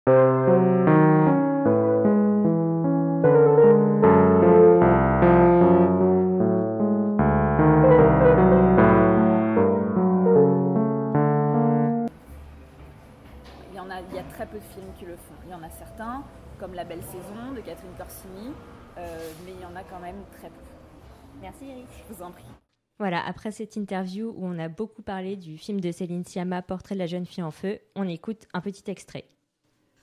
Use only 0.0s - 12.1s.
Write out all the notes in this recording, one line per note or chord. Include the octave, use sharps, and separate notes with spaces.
C3 C5
F#3
D#3
C#4
A2 B4
G#3
E3
C#4
D3 B4
A#4
A4
A#4
G#3
F#2 A4
F3
C2
F3
F#2
F#3
A2
G#3
D2
D#3
C5
B4
C2 A#4
C5
B4
F#3
C5
A2 B4
A3
G2 A#4
F#3
A#4
C#3 A4
A3
D3
A#3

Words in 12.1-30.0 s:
il y en a, il y a très peu de films qui le font. Il y en a certains, comme La Belle Saison de Catherine Corsini, euh, mais il y en a quand même très peu. Merci Eric. Je vous en prie. Voilà, après cette interview où on a beaucoup parlé du film de Céline Sciamma, Portrait de la jeune fille en feu, on écoute un petit extrait.